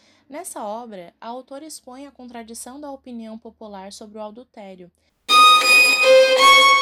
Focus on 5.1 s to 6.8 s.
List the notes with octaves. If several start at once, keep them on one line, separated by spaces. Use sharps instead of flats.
D#6
D#7
C5
C#6